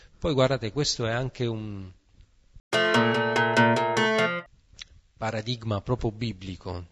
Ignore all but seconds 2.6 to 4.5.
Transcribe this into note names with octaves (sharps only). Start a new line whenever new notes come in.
F3 A3
A#2
A#2
A#2
A#2
A#2
A3
F3